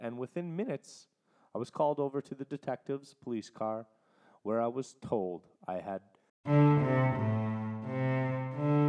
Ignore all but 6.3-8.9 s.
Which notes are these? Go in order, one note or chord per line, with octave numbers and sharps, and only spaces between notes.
D3
C3
A2
C3
D3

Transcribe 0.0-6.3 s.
And within minutes, I was called over to the detective's police car where I was told I had